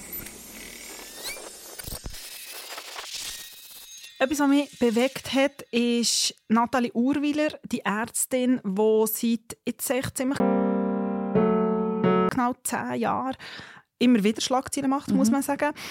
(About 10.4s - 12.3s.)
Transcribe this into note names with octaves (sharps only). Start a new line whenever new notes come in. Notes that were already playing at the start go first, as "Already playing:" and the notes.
Already playing: G3 A#3 C4
F#3 A3
F#3 A3